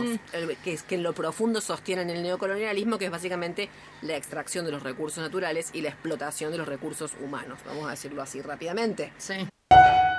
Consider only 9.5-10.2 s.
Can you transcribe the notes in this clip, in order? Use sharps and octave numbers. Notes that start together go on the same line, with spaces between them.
F#5